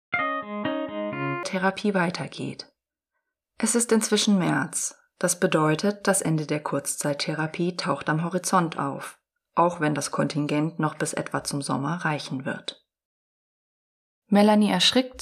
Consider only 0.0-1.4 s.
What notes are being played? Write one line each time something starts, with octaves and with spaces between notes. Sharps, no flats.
F5
C#4 D#5
G#3
C#4 D#4
G#3 D#4
C#3 F4